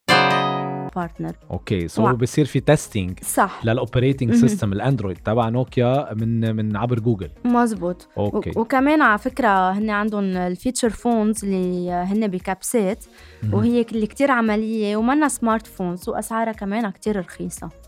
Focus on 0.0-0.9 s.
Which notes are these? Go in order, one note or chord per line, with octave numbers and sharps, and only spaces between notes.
C#3 F#3 B3 E4 C5 D5
D#5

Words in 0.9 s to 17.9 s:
بارتنر أوكي سو وع- بصير في testing صح لل operating. system الأندرويد تبع نوكيا من من عبر جوجل مزبوط okay وكمان على فكرة هن عندهم ال feature phones اللي هن بكبسات. وهي اللي كتير عملية ومنا smartphones وأسعارها كمان كتير رخيصة